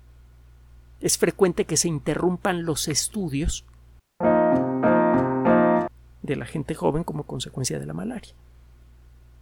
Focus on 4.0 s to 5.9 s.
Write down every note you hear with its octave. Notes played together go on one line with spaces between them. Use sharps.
F3 A#3 D#4
C3
F3 A#3 D#4
C3
F3 A#3 D#4